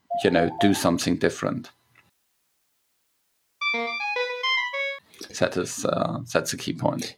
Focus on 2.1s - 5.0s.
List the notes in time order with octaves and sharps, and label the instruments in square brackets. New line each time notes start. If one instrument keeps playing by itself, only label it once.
[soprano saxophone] D6
A#3
D6
G#5
B4
B4
C6
B5
C#5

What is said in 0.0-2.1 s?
you know, do something different?